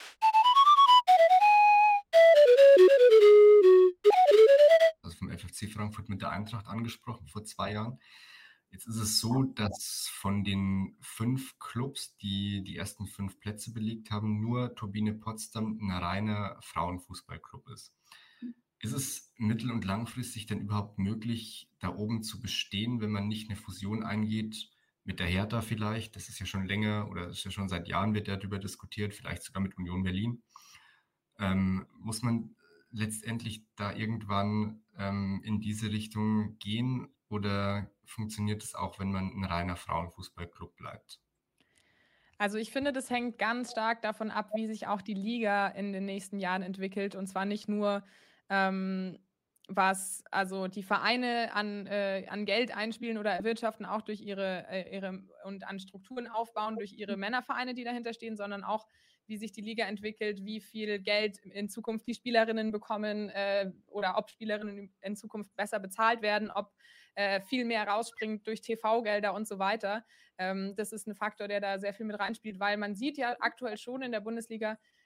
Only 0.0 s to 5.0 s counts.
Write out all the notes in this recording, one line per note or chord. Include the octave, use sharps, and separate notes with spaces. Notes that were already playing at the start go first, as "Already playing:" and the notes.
A5
A5
B5
C#6
D6
C#6
B5
F#5
E5
F#5
G#5
E5
D5
B4
C#5
F#4
C#5
B4
A4
G#4
F#4
G#4
G#5
F#5
D5
G#4
A4
C#5
D5
E5
E5